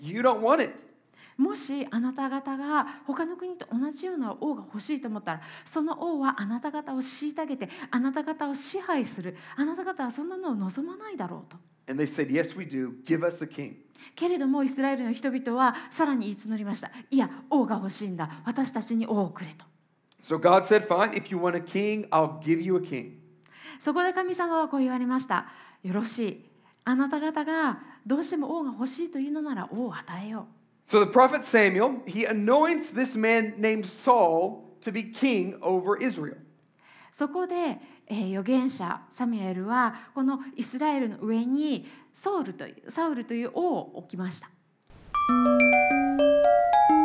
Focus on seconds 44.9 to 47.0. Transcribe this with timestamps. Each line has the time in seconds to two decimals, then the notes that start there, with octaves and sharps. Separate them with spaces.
45.15 D6
45.29 B3
45.45 D5
45.60 D7
45.73 F#5
45.90 C#4
46.19 D5
46.44 F5
46.73 G#5
46.89 D#4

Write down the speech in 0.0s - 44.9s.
You don't want it. もしあなた方が他の国と同じような王が欲しいと思ったらその王はあなた方を虐げてあなた方を支配する。あなた方はそんなのを望まないだろうと。And they said, Yes, we do. Give us a king. けれどもイスラエルの人々はさらに言い募りました。いや王が欲しいんだ。私たちに王をくれと。So God said, Fine, if you want a king, I'll give you a king. そこで神様はこう言われました。よろしい。あなた方がどうしても王が欲しいというのなら王を与えよう So the prophet Samuel, he anoints this man named Saul to be king over Israel. そこで、えー預言者サミュエルはこのイスラエルの上にソウルというサウルという王を置きました。